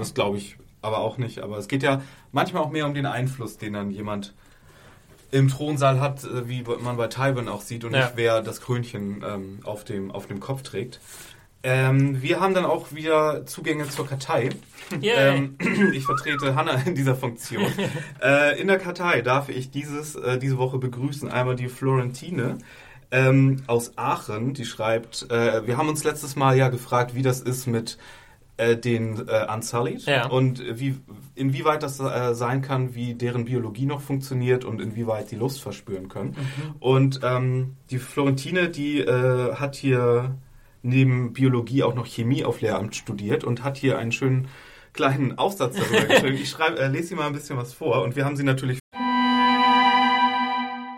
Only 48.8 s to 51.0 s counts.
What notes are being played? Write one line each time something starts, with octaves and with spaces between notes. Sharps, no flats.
B3 G5 B5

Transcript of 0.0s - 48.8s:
das glaube ich aber auch nicht. Aber es geht ja manchmal auch mehr um den Einfluss, den dann jemand im Thronsaal hat, äh, wie man bei Tywin auch sieht und ja. nicht wer das Krönchen ähm, auf, dem, auf dem Kopf trägt. Ähm, wir haben dann auch wieder Zugänge zur Kartei. Ähm, ich vertrete Hanna in dieser Funktion. äh, in der Kartei darf ich dieses, äh, diese Woche begrüßen. Einmal die Florentine ähm, aus Aachen, die schreibt, äh, wir haben uns letztes Mal ja gefragt, wie das ist mit äh, den äh, Unsullied ja. und wie, inwieweit das äh, sein kann, wie deren Biologie noch funktioniert und inwieweit die Lust verspüren können. Mhm. Und ähm, die Florentine, die äh, hat hier neben Biologie auch noch Chemie auf Lehramt studiert und hat hier einen schönen kleinen Aufsatz darüber geschrieben. Ich schreibe, äh, lese sie mal ein bisschen was vor und wir haben sie natürlich